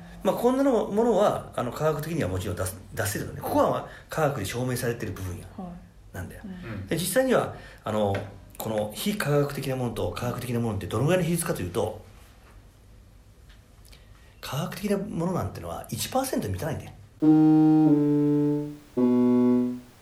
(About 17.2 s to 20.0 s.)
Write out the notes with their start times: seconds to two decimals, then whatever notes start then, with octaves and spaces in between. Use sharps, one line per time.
17.22 D#3
17.86 D3
18.97 B2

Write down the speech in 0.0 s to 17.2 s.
まあこんなのものはあの科学的にはもちろん出す出せるのね。ここはまあ科学で証明されてる部分や。あはい。なんだよ、うん。で実際にはあのこの非科学的なものと科学的なものってどのぐらいの比率かというと 科学的なものなんてのは1%に満たないんだよ。